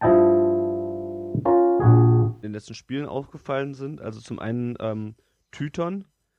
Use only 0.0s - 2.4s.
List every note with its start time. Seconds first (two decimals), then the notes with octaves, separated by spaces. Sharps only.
0.01 G2 F3 E4 D#5 G5 A5
1.45 C#4 F4 A#4
1.80 A#1 F#4 G#4